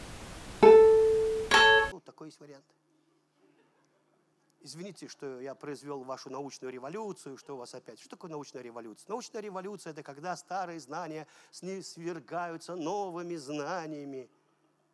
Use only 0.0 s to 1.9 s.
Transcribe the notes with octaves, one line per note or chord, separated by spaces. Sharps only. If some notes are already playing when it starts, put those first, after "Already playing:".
A4
A4 C#5